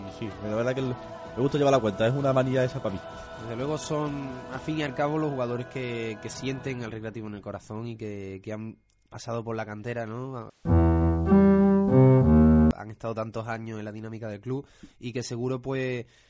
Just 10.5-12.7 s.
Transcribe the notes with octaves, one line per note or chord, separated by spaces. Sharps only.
E2
G3
C3
D#2